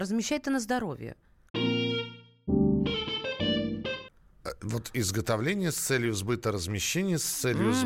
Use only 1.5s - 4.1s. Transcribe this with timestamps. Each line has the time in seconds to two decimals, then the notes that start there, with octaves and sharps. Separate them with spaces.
1.56 A#2 F3 C4 A#4
2.47 E1 D2 C3 G3 D4
2.87 A#4
2.94 A4
3.08 A4
3.25 C5
3.39 A1 G2 E3 A#3 D4 D5
3.86 C5